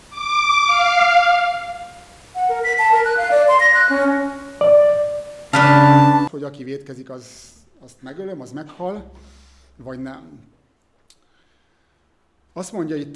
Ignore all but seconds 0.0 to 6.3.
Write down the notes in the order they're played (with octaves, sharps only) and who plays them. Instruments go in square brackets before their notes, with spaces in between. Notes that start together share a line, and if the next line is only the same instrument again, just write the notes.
[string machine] D6
F5
[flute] F#5
A#4
B6
A5
A#4
F#6
F5
D5
C6
A#6
F#6
C#4
[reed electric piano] D5
[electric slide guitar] C#3 [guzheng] D4 B4 F5 [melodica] A5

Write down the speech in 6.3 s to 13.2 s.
hogy aki védkezik, az, azt megölöm, az meghal, vagy nem. Azt mondja itt